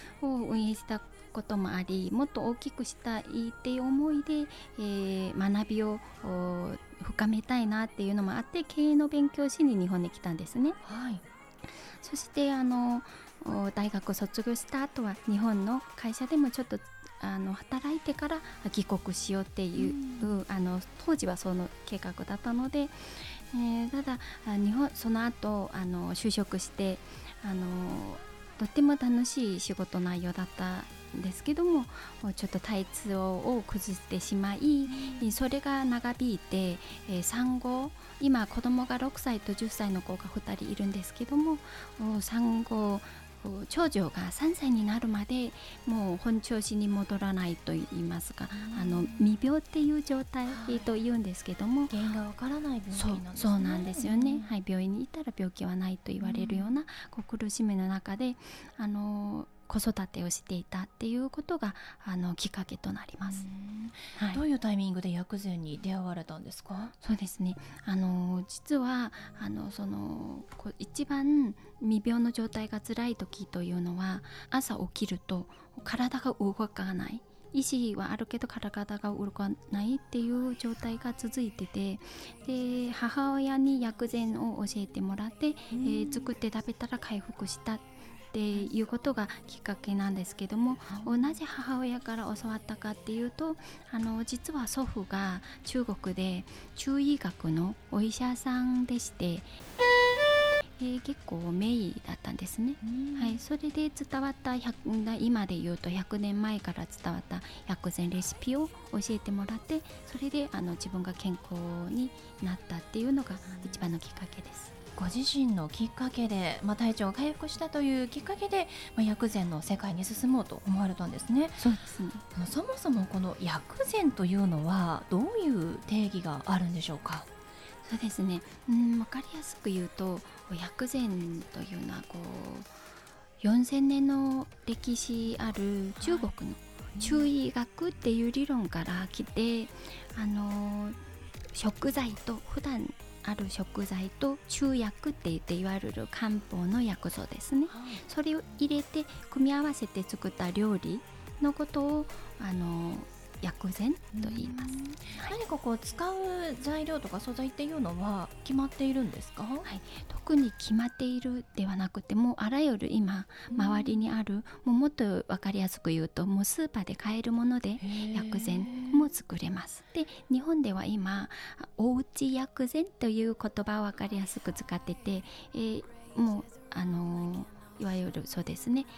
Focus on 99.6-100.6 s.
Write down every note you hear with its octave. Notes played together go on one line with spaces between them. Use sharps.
B4
D5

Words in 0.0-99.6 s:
を運営したこともありもっと大きくしたいっていう思いで、えー、学びを深めたいなっていうのもあって経営の勉強しに日本に来たんですね。はい、そしてあの大学卒業した後は日本の会社でもちょっとあの働いてから帰国しようっていう、うん、あの当時はその計画だったので、えー、ただ日本その後あの就職してあのとっても楽しい仕事内容だったんですけどもちょっと体調を崩してしまい、それが長引いて、えー、産後 今子供が6歳と10歳の子が2人いるんですけども 産後 長女が3歳になるまで もう本調子に戻らないと言いますか、あの未病っていう状態と言うんですけども、原因がわからない病気なんです、ね、そうなんですよね、はい、病院に行ったら病気はないと言われるような、こう苦しみの中であの子育てをしていたっていうことがあのきっかけとなります、はい、どういうタイミングで薬膳に出会われたんですか？そうですね。あの実はあのその一番未病の状態が辛い時というのは朝起きると体が動かない。意思はあるけど体が動かないっていう状態が続いててで母親に薬膳を教えてもらって、えー、作って食べたら回復したっていうことがきっかけなんですけども同じ母親から教わったかっていうとあの実は祖父が中国で中医学のお医者さんでして、